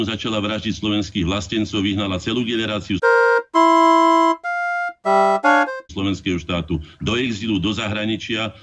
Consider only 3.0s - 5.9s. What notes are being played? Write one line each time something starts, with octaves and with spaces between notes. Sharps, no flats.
A#4 C5
E4 C6
F5
G3 E5
D4 C#5 F5 G#5
C5